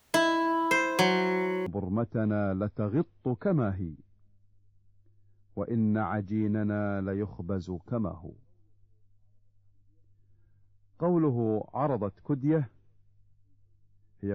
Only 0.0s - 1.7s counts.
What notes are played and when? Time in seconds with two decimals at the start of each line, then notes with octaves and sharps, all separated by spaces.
0.14 E4
0.71 C5
0.99 F#3